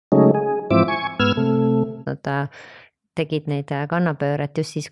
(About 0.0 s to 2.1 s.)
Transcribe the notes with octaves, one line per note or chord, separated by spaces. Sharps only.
C#3 F#3 G#3 A3 C#4 D#4
G#4
G#2 E3 F3 C4 E5 D6
G#5 C#6
G#2 B3 E6 F6 G#6
C3 A3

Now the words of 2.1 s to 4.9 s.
nad tegid neid äh, kannapööret just siis,